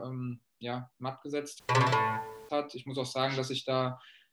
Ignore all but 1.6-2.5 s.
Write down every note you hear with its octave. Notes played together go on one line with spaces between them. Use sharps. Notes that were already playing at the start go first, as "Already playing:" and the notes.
B2
C3
B2
E3
A2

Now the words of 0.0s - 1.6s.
ähm, ja, matt gesetzt